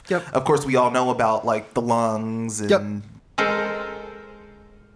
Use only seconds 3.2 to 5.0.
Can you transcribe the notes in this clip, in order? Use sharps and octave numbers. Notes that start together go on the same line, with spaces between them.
G#3 A4 A#4 C5